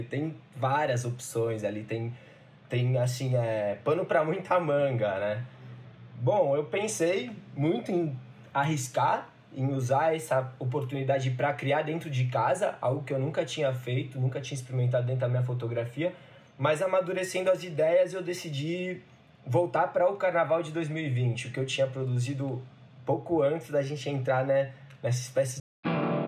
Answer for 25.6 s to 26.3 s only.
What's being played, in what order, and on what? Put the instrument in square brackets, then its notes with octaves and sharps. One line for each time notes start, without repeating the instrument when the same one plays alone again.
[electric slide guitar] A#2 F#3 A#3 C#4 G4 [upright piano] E3
[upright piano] D3
E3
D3